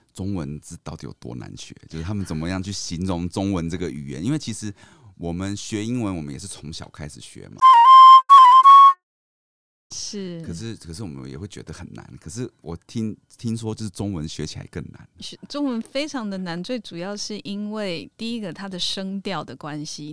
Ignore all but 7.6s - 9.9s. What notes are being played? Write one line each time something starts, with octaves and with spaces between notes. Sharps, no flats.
C6
A#5
C6
C#6
C6
B5
C6
C#6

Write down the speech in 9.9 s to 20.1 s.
是。可是，可是我们也会觉得很难。可是我听听说，就是中文学起来更难。中文非常的难，最主要是因为第一个它的声调的关系。